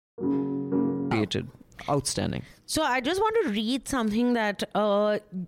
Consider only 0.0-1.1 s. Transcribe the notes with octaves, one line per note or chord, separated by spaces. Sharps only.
C#3 F#3 A#3
C#3 F#3 A#3